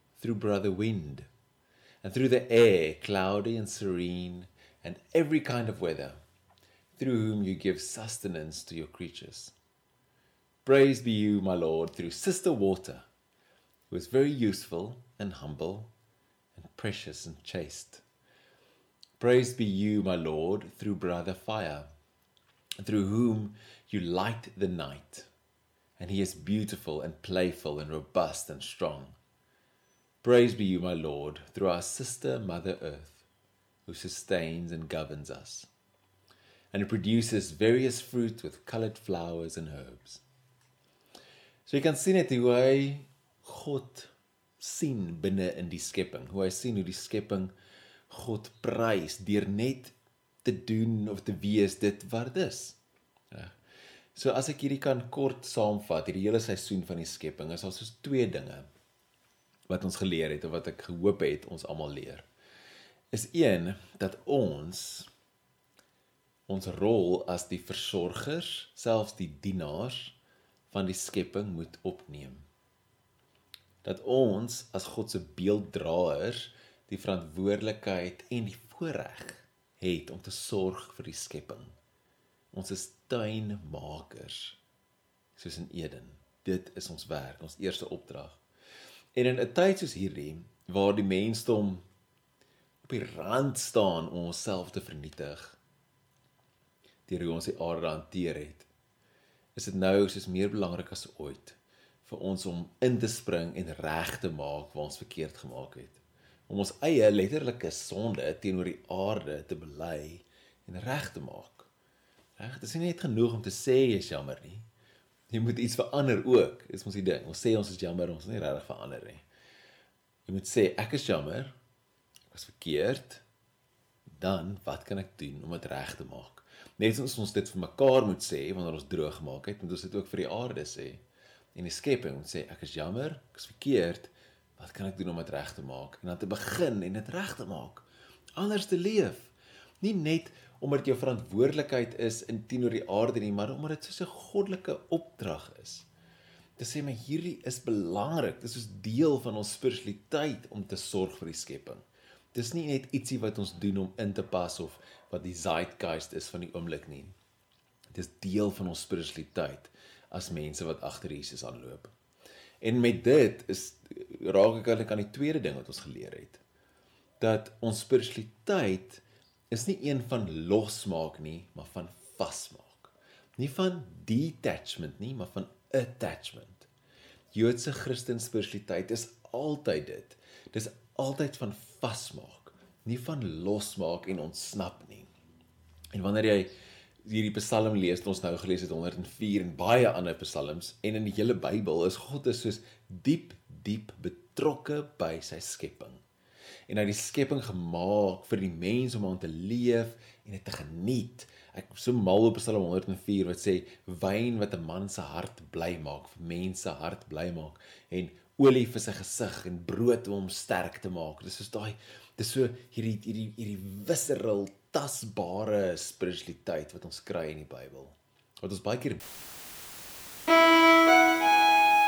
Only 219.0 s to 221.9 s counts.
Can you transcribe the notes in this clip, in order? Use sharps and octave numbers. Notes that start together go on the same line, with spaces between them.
E4
F#5
G#5